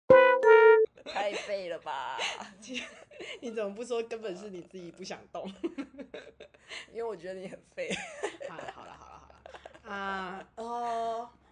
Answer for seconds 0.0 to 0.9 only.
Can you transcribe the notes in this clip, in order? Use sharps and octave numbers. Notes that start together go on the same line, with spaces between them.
B4 C5
A4 A#4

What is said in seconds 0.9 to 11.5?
太废了吧？你怎么不说根本是你自己不想动？因为我觉得你很废。好了好了好了好了啊哦